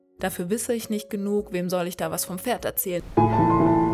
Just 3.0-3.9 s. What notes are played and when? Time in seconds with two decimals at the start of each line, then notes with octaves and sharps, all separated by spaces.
3.17 A2 G#5
3.33 A5
3.38 E3
3.50 C6
3.60 E3
3.66 A5